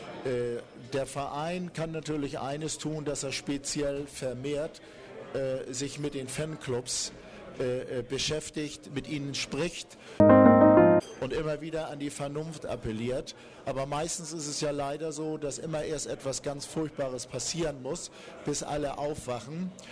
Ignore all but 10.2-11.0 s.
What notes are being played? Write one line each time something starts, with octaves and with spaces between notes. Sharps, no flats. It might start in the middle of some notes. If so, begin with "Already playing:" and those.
Already playing: G#2 D#4 A#4
C4
A#3 C4
D#4
F3 F4